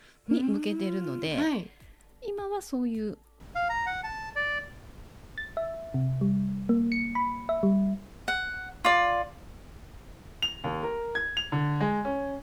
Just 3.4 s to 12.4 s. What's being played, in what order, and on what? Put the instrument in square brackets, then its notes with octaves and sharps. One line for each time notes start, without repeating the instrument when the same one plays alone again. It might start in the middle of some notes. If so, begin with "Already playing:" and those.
[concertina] F5
A#5
F#5
A5
D5
[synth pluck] A6
E5
C3
G3
A#3
C#7
B5
E5
G3
[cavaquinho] F#5
F4 D5
[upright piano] F7
D#2
A#4
G#6
F7
D3
G#3
C#4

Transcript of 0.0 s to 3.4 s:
に向けてるので、はい、今はそういう